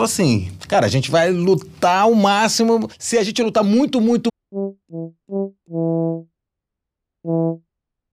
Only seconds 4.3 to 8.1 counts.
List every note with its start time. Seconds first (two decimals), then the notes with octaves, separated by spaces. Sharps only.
4.54 G3
4.92 E3
5.31 G3
5.70 E3
7.26 E3